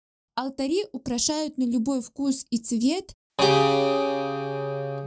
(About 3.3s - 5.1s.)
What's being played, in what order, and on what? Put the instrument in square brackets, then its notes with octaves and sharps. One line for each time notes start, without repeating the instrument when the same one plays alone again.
[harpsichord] C#3 G4